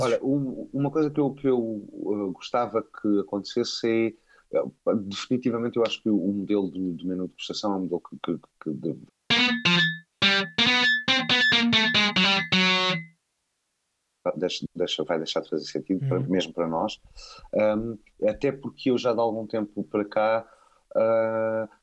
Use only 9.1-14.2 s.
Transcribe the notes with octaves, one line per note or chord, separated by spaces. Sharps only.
A#3
B3
F3
G3
A#3
B3
C4
B3
A#3
A3
G#3
F#3
G3
F#3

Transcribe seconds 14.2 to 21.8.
deixa, deixa, vai deixar de fazer sentido, uhum. para, mesmo para nós, um, até porque eu já de algum tempo para cá uh,